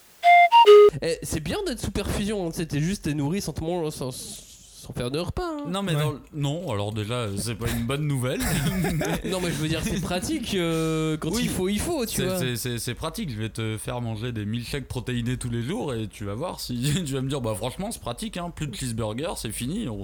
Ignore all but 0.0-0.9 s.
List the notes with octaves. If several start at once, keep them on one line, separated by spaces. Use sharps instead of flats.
F5
A#5
G#4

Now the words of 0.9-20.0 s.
Eh, c'est bien d'être sous perfusion, hein, c'était juste t'es nourri sans, sans, sans faire de repas. hein. Non, mais dans le- non, alors déjà, c'est pas une bonne nouvelle. Non, mais je veux dire, c'est pratique euh, quand Oui. il faut, il faut, tu C'est- vois. c'est- C'est c'est pratique, je vais te faire manger des milkshakes protéinés tous les jours et tu vas voir si tu vas me dire bah franchement c'est pratique hein, plus de cheeseburger c'est fini on